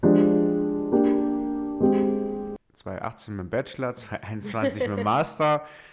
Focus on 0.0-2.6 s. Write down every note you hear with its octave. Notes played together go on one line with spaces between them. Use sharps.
F3 G#3 D4 G4
A#3 D4 G4
G#3 C4 G4